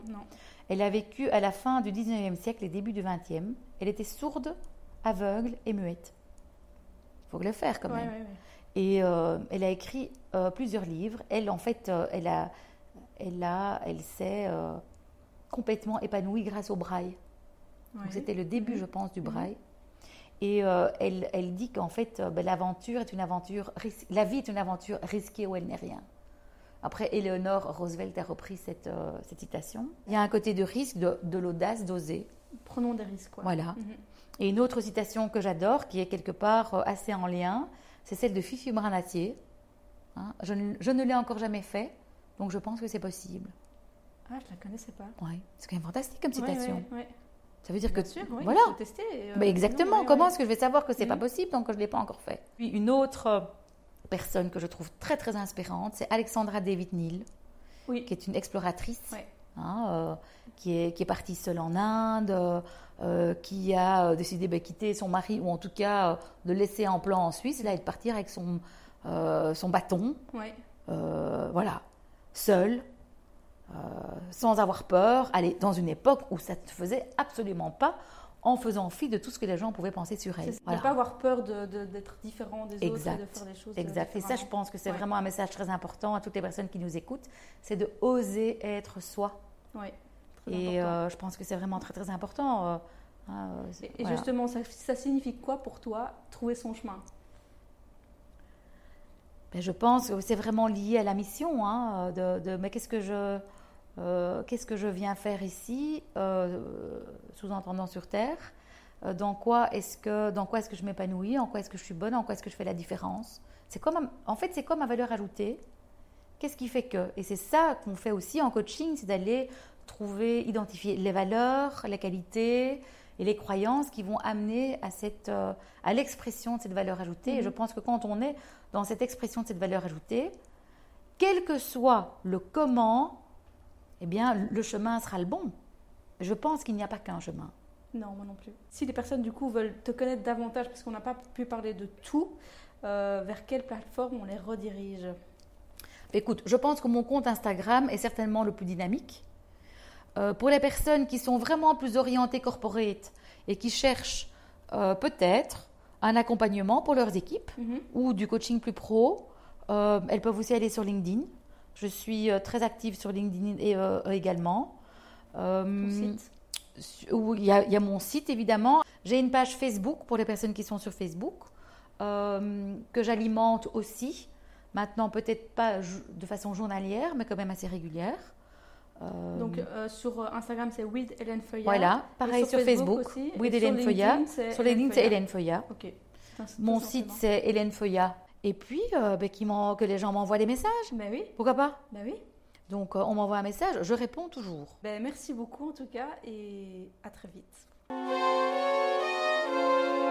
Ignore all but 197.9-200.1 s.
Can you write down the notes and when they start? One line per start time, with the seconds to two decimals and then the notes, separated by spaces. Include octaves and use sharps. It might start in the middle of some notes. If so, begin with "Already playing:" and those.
Already playing: C4 F#4 A4
198.08 C5
198.54 C#5
199.02 D#5
199.49 C#4 F4 A4 C5